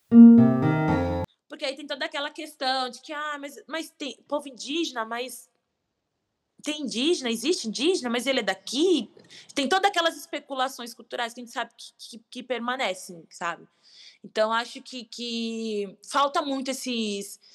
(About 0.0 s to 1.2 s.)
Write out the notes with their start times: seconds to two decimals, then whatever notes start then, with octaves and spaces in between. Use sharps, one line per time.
0.11 A#3
0.38 C3
0.62 D#3
0.88 F2